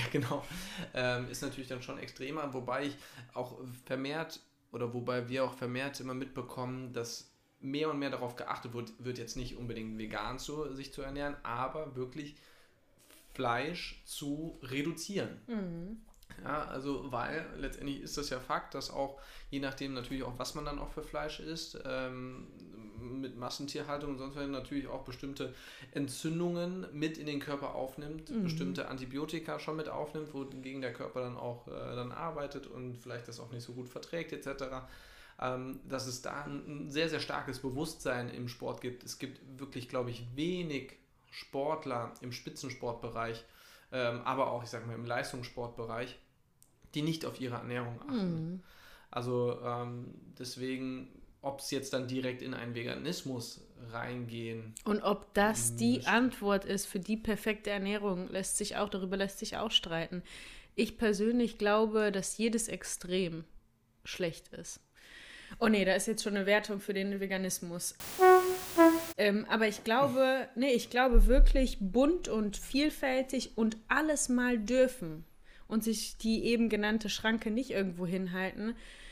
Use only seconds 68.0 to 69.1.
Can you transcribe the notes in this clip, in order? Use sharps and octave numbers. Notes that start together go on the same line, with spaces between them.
F#4
E4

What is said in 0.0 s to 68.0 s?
Ja, genau. Ähm, ist natürlich dann schon extremer, wobei ich auch vermehrt oder wobei wir auch vermehrt immer mitbekommen, dass mehr und mehr darauf geachtet wird, wird jetzt nicht unbedingt vegan zu, sich zu ernähren, aber wirklich Fleisch zu reduzieren. Mhm. Ja, also weil letztendlich ist das ja Fakt, dass auch je nachdem natürlich auch, was man dann auch für Fleisch isst, ähm, mit Massentierhaltung und sonst was natürlich auch bestimmte Entzündungen mit in den Körper aufnimmt, mhm. bestimmte Antibiotika schon mit aufnimmt, wogegen der Körper dann auch äh, dann arbeitet und vielleicht das auch nicht so gut verträgt etc. Ähm, dass es da ein sehr, sehr starkes Bewusstsein im Sport gibt. Es gibt wirklich, glaube ich, wenig Sportler im Spitzensportbereich, ähm, aber auch, ich sage mal, im Leistungssportbereich, die nicht auf ihre Ernährung achten. Mhm. Also ähm, deswegen, ob es jetzt dann direkt in einen Veganismus reingehen. Und ob das die müsste. Antwort ist für die perfekte Ernährung, lässt sich auch, darüber lässt sich auch streiten. Ich persönlich glaube, dass jedes Extrem schlecht ist. Oh nee, da ist jetzt schon eine Wertung für den Veganismus.